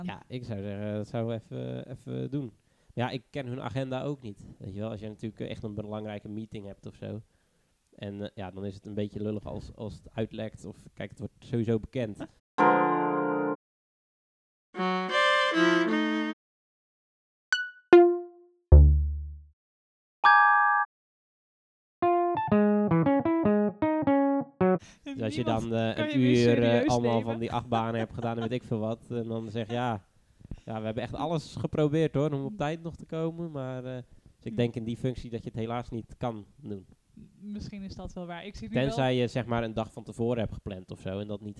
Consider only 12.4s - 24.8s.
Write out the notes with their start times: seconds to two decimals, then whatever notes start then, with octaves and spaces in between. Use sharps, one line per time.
12.58 D3 F3 G#3 A#4
14.76 F#3
15.11 C5 D5
15.53 F3 E4
15.87 A3 D#4
17.52 F#6
17.93 F4
18.72 D2
20.24 G#5 A#5 D6 G6 G#6
22.02 F4
22.37 A5
22.52 G#3
22.91 E3
23.06 C#4
23.25 E4
23.45 G#3
23.82 D#4
24.07 C#4
24.61 F#3